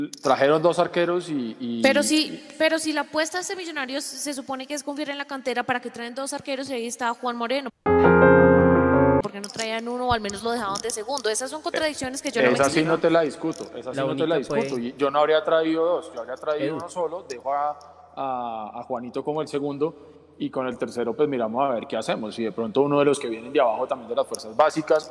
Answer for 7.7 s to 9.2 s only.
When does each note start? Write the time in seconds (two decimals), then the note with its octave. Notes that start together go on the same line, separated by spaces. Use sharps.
7.86 F2 G#4
8.04 F3 A#4
8.22 C#3 C5
8.40 F2
8.58 F2
8.75 F3
8.93 C#3 C#5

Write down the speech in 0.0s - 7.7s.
trajeron dos arqueros y, pero sí pero si la apuesta de Millonarios se supone que es confiar en la cantera para que traen dos arqueros y ahí está Juan Moreno